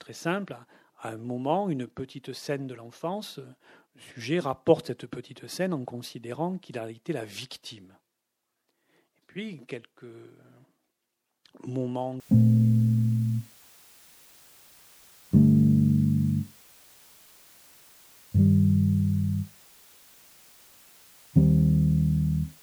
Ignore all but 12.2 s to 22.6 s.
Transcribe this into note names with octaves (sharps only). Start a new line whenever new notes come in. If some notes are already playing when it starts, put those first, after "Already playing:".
A#2 A3 C4
G2 D3 A3
G2 D#3 G3
D#2 D#3 G3 C4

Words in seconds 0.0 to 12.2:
très simple, à un moment, une petite scène de l'enfance, le sujet rapporte cette petite scène en considérant qu'il a été la victime. Et puis, quelques moments,